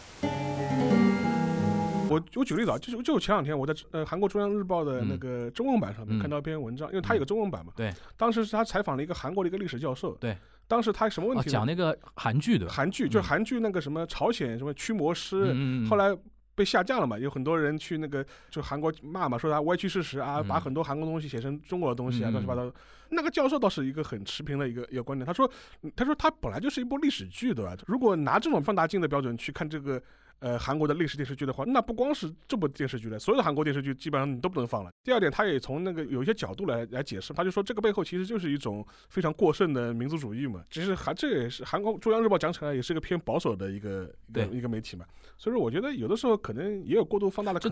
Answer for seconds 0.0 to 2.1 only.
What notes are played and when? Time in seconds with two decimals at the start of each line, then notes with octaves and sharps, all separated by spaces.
0.23 C#3 D4
0.57 C#3
0.70 C4
0.80 B3
0.90 G3 A#3
1.23 E3
1.58 G#2
1.90 G3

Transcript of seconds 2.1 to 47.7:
我我我举例子啊，就是就前两天我在呃韩国中央日报的那个中文版上面嗯。看到一篇文章，因为它有个中文版嘛，对，当时是他采访了一个韩国的一个历史教授，对，当时他什么问哦题呢？讲那个韩剧的，韩剧就是韩剧那个什么朝鲜什么驱魔师，后来。被下架了嘛？有很多人去那个就韩国骂嘛，说他歪曲事实啊，嗯把很多韩国东西写成中国的东西啊，嗯乱七八糟。那个教授倒是一个很持平的一个一个观点，他说，嗯他说他本来就是一部历史剧，对吧？如果拿这种放大镜的标准去看这个呃韩国的历史电视剧的话，那不光是这部电视剧了，所有的韩国电视剧基本上你都不能放了。第二点，他也从那个有一些角度来来解释，他就说这个背后其实就是一种非常过剩的民族主义嘛。其实韩这也是韩国中央日报讲起来也是一个偏保守的一个一个对一个媒体嘛，所以说我觉得有的时候可能也有过度放大的可能性。